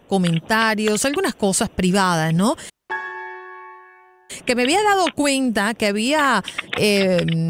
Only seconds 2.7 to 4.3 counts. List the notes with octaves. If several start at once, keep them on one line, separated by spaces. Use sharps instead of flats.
F#4 A5 G#6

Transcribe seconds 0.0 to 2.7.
comentarios, algunas cosas privadas, ¿no?